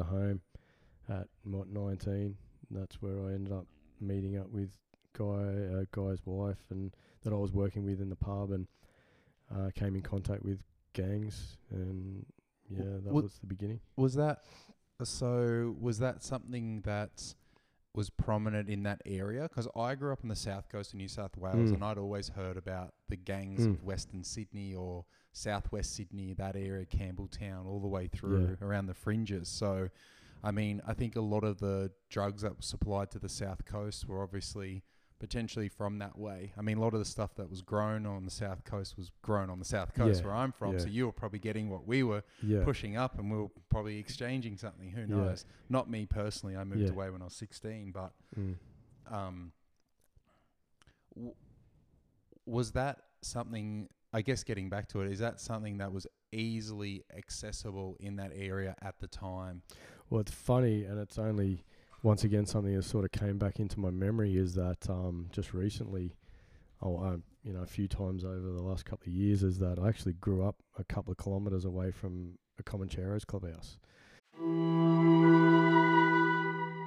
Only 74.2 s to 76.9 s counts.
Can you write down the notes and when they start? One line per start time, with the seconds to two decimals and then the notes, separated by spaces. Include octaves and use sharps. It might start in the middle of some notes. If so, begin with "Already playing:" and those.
74.37 E3 E4 G4 B5
75.24 B4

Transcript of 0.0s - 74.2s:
of home at what nineteen. That's where I ended up meeting up with guy uh, guy's wife and that I was working with in the pub and uh, came in contact with gangs and yeah, that what- was the beginning. Was that so? Was that something that was prominent in that area? Because I grew up on the south coast of New South Wales, Mm. and I'd always heard about the gangs Mm. of Western Sydney or Southwest Sydney, that area, Campbelltown, all the way through around the fringes. So, I mean, I think a lot of the drugs that were supplied to the south coast were obviously potentially from that way. I mean, a lot of the stuff that was grown on the south coast was grown on the south coast Yeah, where I'm from. yeah. So you were probably getting what we were Yeah. pushing up and we were probably exchanging something. Who Yeah. knows? Not me personally. I moved Yeah. away when I was 16, but Mm. um, w- was that something? I guess getting back to it, is that something that was easily accessible in that area at the time? Well, it's funny, and it's only once again something that sort of came back into my memory is that um, just recently, oh, um, you know, a few times over the last couple of years, is that I actually grew up a couple of kilometres away from a Comancheros clubhouse.